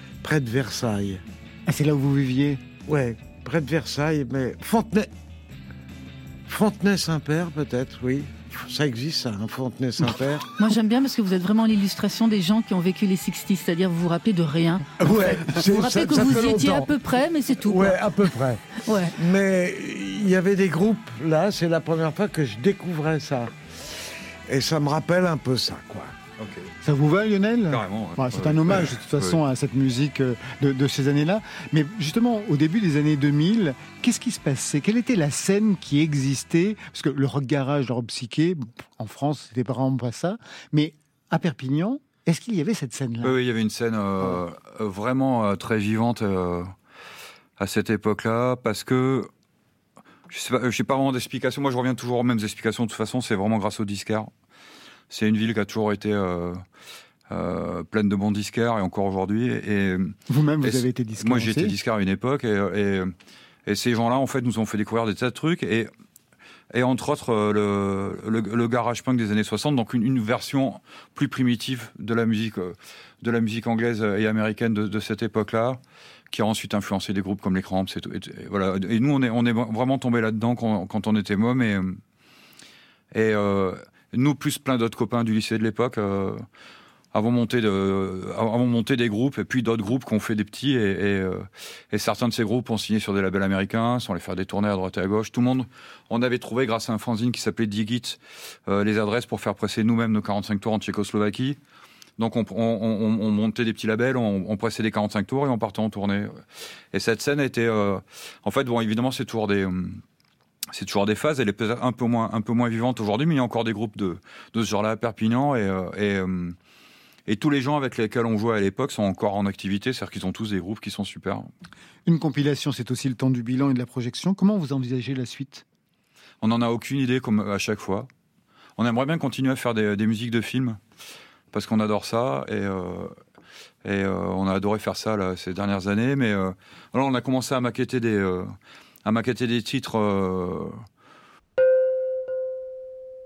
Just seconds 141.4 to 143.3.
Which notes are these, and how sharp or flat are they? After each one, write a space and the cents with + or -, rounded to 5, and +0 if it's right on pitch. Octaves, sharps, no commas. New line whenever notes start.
C5 -15
C5 -15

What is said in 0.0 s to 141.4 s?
près de Versailles. Ah, c'est là où vous viviez? Ouais, près de Versailles, mais Fontenay. Fontenay-Saint-Père, peut-être, oui. Ça existe, ça, un Fontenay-Saint-Père. Moi j'aime bien parce que vous êtes vraiment l'illustration des gens qui ont vécu les 60s, c'est-à-dire vous vous rappelez de rien. ouais, Vous vous rappelez que vous y étiez à peu près, mais c'est tout. quoi. Ouais, à peu près. Ouais. Mais il y avait des groupes, là, c'est la première fois que je découvrais ça. Et ça me rappelle un peu ça, quoi. Ça vous va, Lionel Carrément, ouais. Ouais, C'est un hommage, de toute façon, à cette musique euh, de, de ces années-là. Mais justement, au début des années 2000, qu'est-ce qui se passait Quelle était la scène qui existait? Parce que le rock garage, le rock psyché, en France, c'était vraiment pas ça. Mais à Perpignan, est-ce qu'il y avait cette scène-là? Oui, il y avait une scène euh, euh, vraiment euh, très vivante euh, à cette époque-là, parce que je sais pas, je sais pas vraiment d'explication. Moi, je reviens toujours aux mêmes explications. De toute façon, c'est vraiment grâce aux disquaires. C'est une ville qui a toujours été euh, euh, pleine de bons disquaires et encore aujourd'hui. Et Vous-même, vous et avez été disquaire Moi, j'ai été disquaire à une époque et, et, et ces gens-là, en fait, nous ont fait découvrir des tas de trucs et et entre autres euh, le, le, le garage punk des années 60, donc une, une version plus primitive de la musique euh, de la musique anglaise et américaine de, de cette époque-là, qui a ensuite influencé des groupes comme les Cramps. Et, tout, et, et voilà. Et nous, on est on est vraiment tombé là-dedans quand, quand on était môme et et euh, nous plus plein d'autres copains du lycée de l'époque. Euh, avons monté de, avons monté des groupes et puis d'autres groupes qui ont fait des petits et, euh, et, certains de ces groupes ont signé sur des labels américains, sont allés faire des tournées à droite et à gauche. Tout le monde, on avait trouvé grâce à un fanzine qui s'appelait Digit euh, les adresses pour faire presser nous-mêmes nos 45 tours en Tchécoslovaquie. Donc on, on, on, on, montait des petits labels, on, pressait des 45 tours et on partait en tournée. Et cette scène était, euh, en fait, bon, évidemment, c'est toujours des c'est toujours des phases. Elle est peut-être un peu moins, un peu moins vivante aujourd'hui, mais il y a encore des groupes de, de ce genre-là à Perpignan et, euh, et et tous les gens avec lesquels on jouait à l'époque sont encore en activité, c'est-à-dire qu'ils ont tous des groupes qui sont super. Une compilation, c'est aussi le temps du bilan et de la projection. Comment vous envisagez la suite? On n'en a aucune idée, comme à chaque fois. On aimerait bien continuer à faire des, des musiques de films, parce qu'on adore ça, et, euh, et euh, on a adoré faire ça là, ces dernières années, mais euh, alors on a commencé à maqueter des, euh, à maqueter des titres euh,